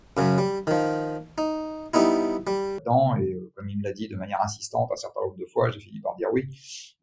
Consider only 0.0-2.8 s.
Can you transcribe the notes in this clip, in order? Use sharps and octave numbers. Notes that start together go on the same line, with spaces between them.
F#2 C#3 F#3
G3
D#3 F3
D#4
G3 B3 D#4 E4
G3